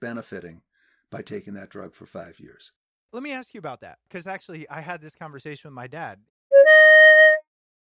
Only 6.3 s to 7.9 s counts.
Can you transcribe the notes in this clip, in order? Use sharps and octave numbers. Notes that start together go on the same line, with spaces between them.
C#5
D#5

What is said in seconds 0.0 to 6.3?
benefiting by taking that drug for five years. Let me ask you about that because actually, I had this conversation with my dad.